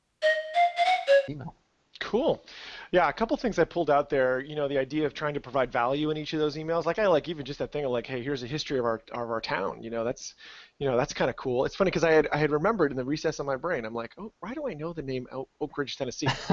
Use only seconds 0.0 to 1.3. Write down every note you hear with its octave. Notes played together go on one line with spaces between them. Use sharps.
D#5
F5
F5
F#5
C#5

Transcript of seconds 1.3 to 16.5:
email. Cool. Yeah, a couple things I pulled out there. You know, the idea of trying to provide value in each of those emails. Like I like even just that thing of like, hey, here's a history of our of our town. You know, that's you know that's kind of cool. It's funny because I had I had remembered in the recess of my brain. I'm like, oh, why do I know the name Oak, Ridge, Tennessee?